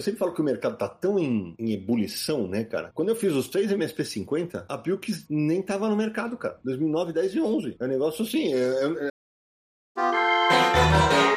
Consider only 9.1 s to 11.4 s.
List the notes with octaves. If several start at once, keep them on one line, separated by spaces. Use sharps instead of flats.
B3 F4 G4
F4 A4 C6 G6
F#3 B3 C4
D#2 B2 F#4 B4 A6
F#3 E4 A#4 C5
F#2 A3 C#4 G#4 A#5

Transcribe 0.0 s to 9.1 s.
sempre falo que o mercado tá tão em, em ebulição, né, cara? Quando eu fiz os três MSP50, a Bilks nem tava no mercado, cara. 2009, 10 e 11. É um negócio assim, é- é-